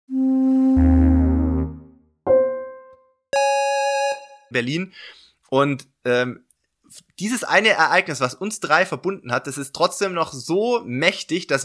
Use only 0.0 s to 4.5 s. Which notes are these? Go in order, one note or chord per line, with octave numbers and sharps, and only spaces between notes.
C4
D#2
C5
C#5 G#5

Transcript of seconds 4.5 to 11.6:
Berlin. Und ähm, dieses eine Ereignis, was uns drei verbunden hat, das ist trotzdem noch so mächtig, dass